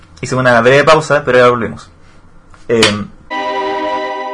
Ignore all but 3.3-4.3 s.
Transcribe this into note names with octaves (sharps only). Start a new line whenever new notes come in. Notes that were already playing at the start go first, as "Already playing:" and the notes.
Already playing: C4 D#4 G4 B5
B5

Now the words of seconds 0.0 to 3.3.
Hicimos una breve pausa, pero ahora volvemos. Eh,